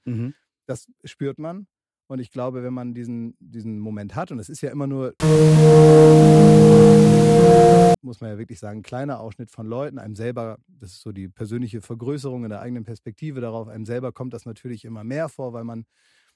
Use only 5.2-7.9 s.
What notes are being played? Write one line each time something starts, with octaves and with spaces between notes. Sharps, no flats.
D#3
D#3
A#3
D#3
C#4
A#3
G#3
G#3
A#2
A#2
A#2
A#2
A#3
F3
F4
F3